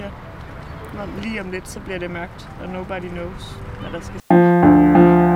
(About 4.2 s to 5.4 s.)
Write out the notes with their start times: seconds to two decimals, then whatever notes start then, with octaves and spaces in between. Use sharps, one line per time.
4.30 F3
4.62 D2
4.95 F3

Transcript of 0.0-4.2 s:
jeg. Når lige om lidt, så bliver det mørkt, og nobody knows, hvad der skal